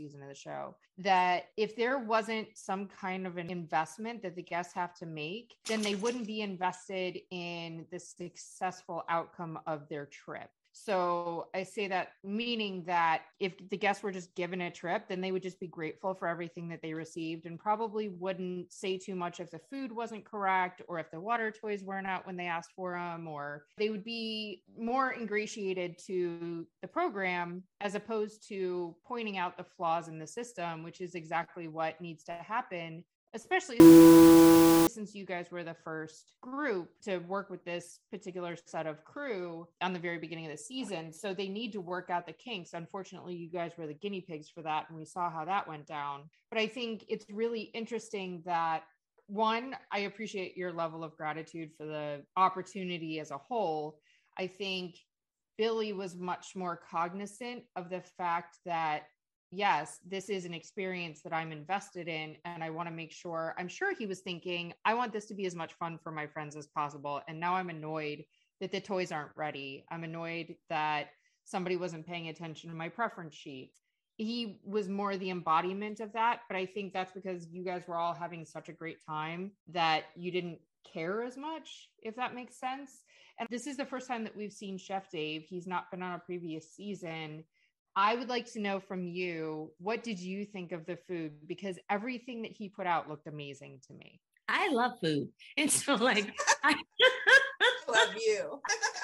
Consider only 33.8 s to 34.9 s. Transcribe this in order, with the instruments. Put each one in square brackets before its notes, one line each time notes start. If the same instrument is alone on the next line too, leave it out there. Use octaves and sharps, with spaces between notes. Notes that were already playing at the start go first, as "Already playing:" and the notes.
Already playing: [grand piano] E3